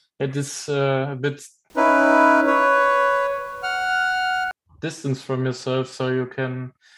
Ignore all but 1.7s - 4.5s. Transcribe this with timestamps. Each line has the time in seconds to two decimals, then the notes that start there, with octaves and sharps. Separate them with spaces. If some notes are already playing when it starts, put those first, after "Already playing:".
1.76 C#4 D#4 E4 B4
2.47 B4 C#5
3.63 F#5 F6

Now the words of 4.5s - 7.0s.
distance from yourself, so you can